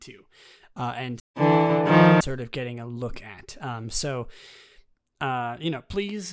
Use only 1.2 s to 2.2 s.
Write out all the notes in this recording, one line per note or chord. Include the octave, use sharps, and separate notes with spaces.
D3 E3
D#3 F3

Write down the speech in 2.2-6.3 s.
sort of getting a look at. Um, so, uh, you know, please,